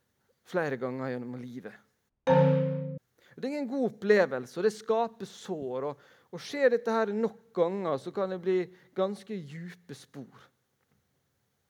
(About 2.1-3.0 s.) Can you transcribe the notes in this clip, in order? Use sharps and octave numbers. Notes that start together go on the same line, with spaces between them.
D3 F3 C4 C5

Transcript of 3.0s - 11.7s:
Det er ingen god opplevelse, og det skaper sår. Og, og Skjer dette her nok ganger, så kan det bli ganske djupe spor.